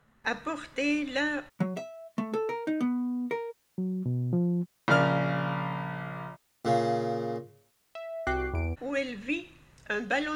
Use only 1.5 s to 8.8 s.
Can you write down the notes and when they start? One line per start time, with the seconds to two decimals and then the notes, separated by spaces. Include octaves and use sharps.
1.60 F#3
1.77 E5
2.18 A3
2.34 A4
2.49 A#4
2.67 D#4
2.81 B3
3.31 A#4
3.78 F#3
4.06 B2
4.33 F3
4.88 A#1 C#3 A#4 D5 F6
6.65 A#2 C#3
7.95 E5
8.27 C2 F#4 G5 D6 F#6 C7
8.53 E2 D7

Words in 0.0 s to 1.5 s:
apporter là